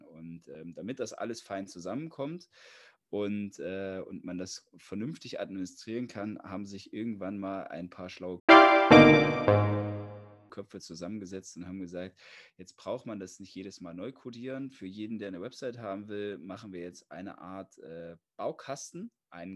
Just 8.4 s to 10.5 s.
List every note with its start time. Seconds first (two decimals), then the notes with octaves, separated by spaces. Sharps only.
8.49 E4 G4 D5 F5 C6 D6
8.90 G#1 B2 D3 A#3 D#4 D6
9.47 G#2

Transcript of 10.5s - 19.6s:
Köpfe zusammengesetzt und haben gesagt, jetzt braucht man das nicht jedes Mal neu codieren. Für jeden, der eine Website haben will, machen wir jetzt eine Art äh, Baukasten, einen